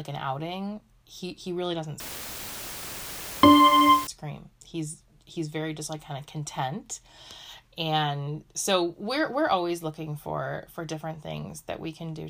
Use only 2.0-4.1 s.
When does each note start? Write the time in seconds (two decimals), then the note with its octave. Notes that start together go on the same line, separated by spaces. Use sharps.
3.43 D4 C6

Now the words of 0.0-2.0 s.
like an outing he he really doesn't